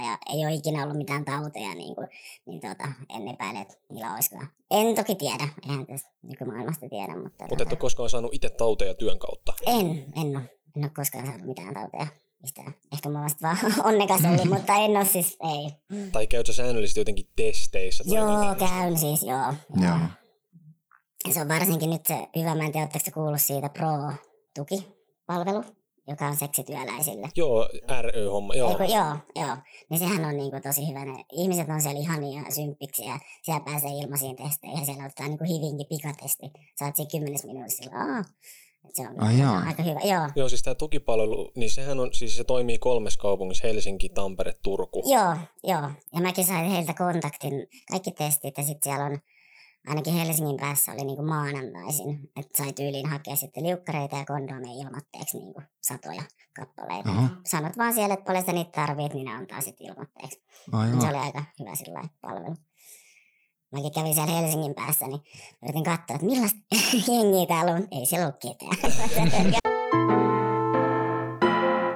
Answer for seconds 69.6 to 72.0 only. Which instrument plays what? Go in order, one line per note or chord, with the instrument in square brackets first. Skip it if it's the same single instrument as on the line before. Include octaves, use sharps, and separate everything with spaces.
[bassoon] B3 [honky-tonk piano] A4
[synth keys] B2 E4 C6
[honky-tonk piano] G3 G#3 B3 [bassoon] A4
[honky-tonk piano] A#1 C4
[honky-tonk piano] B1 F3 B5 [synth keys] A3
[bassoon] C4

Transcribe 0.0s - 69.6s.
Ja ei ole ikinä ollut mitään tauteja, niin, kuin, niin tota, en epäile, että niillä olisikaan. En toki tiedä, eihän tässä nykymaailmasta tiedä. Mutta, mutta et ole koskaan saanut itse tauteja työn kautta? En, en ole. En ole koskaan saanut mitään tauteja mistä ehkä mä vasta vaan onnekas olin, mutta en ole siis, ei. Tai käytkö säännöllisesti jotenkin testeissä? Tai joo, käyn siis, joo. joo. Se on varsinkin nyt se hyvä, mä en tiedä, oletteko kuullut siitä Pro-tukipalvelu, joka on seksityöläisille. Joo, ry-homma, joo. Eiku, joo, joo. Niin sehän on niinku tosi hyvä. Ne ihmiset on siellä ihania ja symppiksi ja siellä pääsee ilmaisiin testeihin ja siellä ottaa niinku hyvinkin pikatesti. Saat siinä kymmenes minuutissa se on oh, joo. aika hyvä, joo. Joo, siis tämä tukipalvelu, niin sehän on, siis se toimii kolmessa kaupungissa, Helsinki, Tampere, Turku. Joo, joo. Ja mäkin sain heiltä kontaktin, kaikki testit, ja sitten siellä on, ainakin Helsingin päässä oli niinku maanantaisin, että sai tyyliin hakea sitten liukkareita ja kondomeja ilmoitteeksi niinku satoja kappaleita. Uh-huh. Sanot vaan siellä, että paljon sä niitä tarvit, niin ne antaa sitten ilmoitteeksi. Aivan. Se oli aika hyvä sillä palvelu mäkin kävin siellä Helsingin päässä, niin yritin katsoa, että millaista jengiä täällä on. Ei siellä ollut ketään.